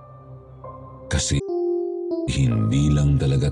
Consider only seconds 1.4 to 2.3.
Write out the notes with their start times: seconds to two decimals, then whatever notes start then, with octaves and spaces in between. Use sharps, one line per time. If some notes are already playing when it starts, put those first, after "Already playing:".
Already playing: G4
1.48 F4
2.11 E4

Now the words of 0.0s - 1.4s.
Kasi